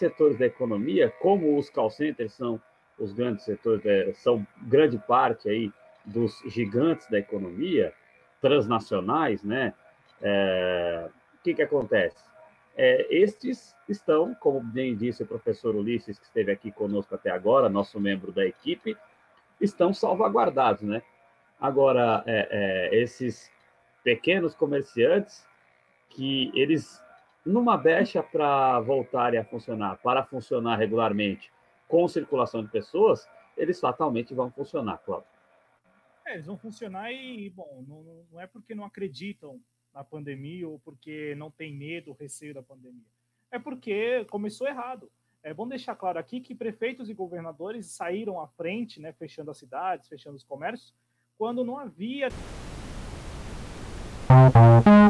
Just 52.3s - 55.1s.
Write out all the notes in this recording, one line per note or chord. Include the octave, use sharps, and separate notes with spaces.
C3
A#2
G#3